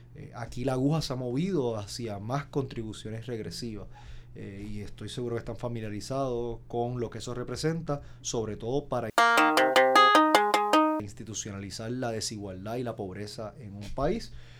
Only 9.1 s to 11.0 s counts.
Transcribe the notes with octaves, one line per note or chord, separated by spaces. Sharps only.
A#3
D#3
C3
C3
G#4
D#4
G#3
G#3
D#4